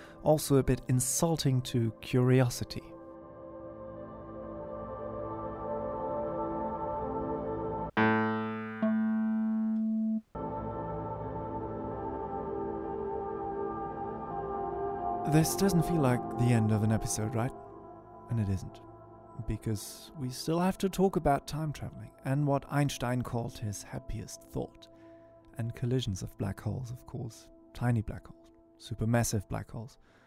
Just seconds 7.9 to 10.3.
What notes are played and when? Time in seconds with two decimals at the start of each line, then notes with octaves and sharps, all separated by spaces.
7.97 A2
8.82 A3